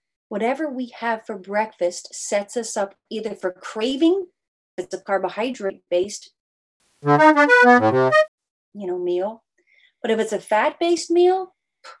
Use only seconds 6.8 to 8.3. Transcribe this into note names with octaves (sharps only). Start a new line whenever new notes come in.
D3
D#4
D4
B4
B3
A2
C3
D#5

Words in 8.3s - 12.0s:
you know, meal. But if it's a fat based meal,